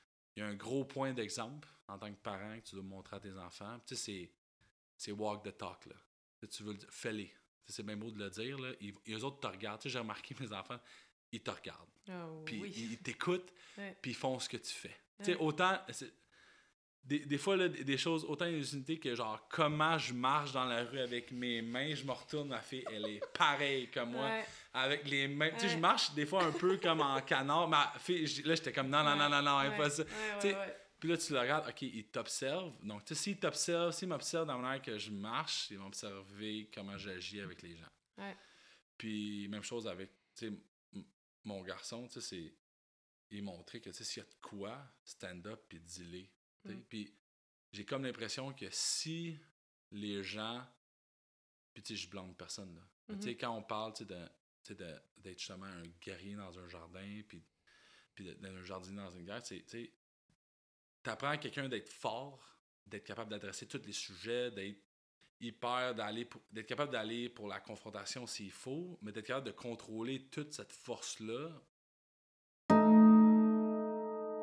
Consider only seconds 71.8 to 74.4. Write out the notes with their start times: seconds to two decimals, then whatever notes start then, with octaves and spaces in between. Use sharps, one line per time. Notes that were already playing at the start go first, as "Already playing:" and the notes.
72.70 A3 D#4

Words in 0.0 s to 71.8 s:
y a un gros point d'exemple en tant que parent que tu dois montrer à tes enfants. Tu sais, c'est, c'est walk the talk. Là. Tu veux le fais-les. C'est bien beau de le dire. Là. Ils, eux autres te regardent. J'ai remarqué mes enfants, ils te regardent. Oh, Puis oui. ils, ils t'écoutent, puis ils font ce que tu fais. Tu sais, autant. Des, des fois, là, des choses, autant unités que genre, comment je marche dans la rue avec mes mains, je me retourne, ma fille, elle est pareille comme moi Ouais. avec les mains. Tu sais, je marche des fois un peu comme en canard. Ma fille, là, j'étais comme non, non, non, non, non, ouais, Tu sais. Puis là, tu le regardes, OK, il t'observe. Donc, tu sais, s'il t'observe, s'il m'observe dans la manière que je marche, il va observer comment j'agis avec les gens. Puis, même chose avec, tu sais, mon garçon, tu sais, c'est. Il montrait que, tu sais, s'il y a de quoi, stand up puis dis-les. Mm. Puis, j'ai comme l'impression que si les gens. Puis, tu sais, je blâme personne, là. Tu sais, quand on parle, d'être justement un guerrier dans un jardin, puis, puis d'être un jardinier dans une guerre, tu sais, t'apprends à quelqu'un d'être fort, d'être capable d'adresser tous les sujets, d'être hyper, d'aller d'être capable d'aller pour la confrontation s'il faut, mais d'être capable de contrôler toute cette force-là